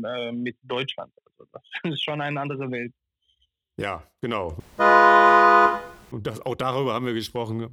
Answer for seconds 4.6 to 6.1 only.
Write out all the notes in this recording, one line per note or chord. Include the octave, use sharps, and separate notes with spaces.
G#3 F4 B4 D#5